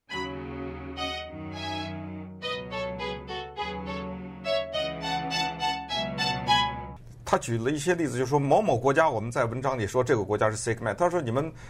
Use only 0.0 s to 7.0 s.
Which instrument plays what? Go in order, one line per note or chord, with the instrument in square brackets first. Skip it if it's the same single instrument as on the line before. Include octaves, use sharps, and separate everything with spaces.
[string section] D#2 C#3 F#3 G#5 B5
D#5 F#5
F#2 D#3 F#3
E5 G#5
C#2 B2 F#3 B4 D#5
A4 C#5
G#4 B4
F#4 A4
D#2 C#3 F#3 G#4 B4
A4 C#5
C#5 E5
C#2 C#3 E3 D#5 F#5
F#5 A5
F#5 A5
F#5 A5
C#2 B2 F#3 E5 G#5
F#5 A5
G#5 B5